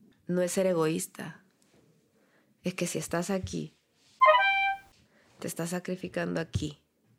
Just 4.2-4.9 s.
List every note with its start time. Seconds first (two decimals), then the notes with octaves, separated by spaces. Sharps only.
4.21 C6
4.27 D#5
4.32 B5
4.38 G5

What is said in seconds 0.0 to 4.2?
No es ser egoísta. Es que si estás aquí,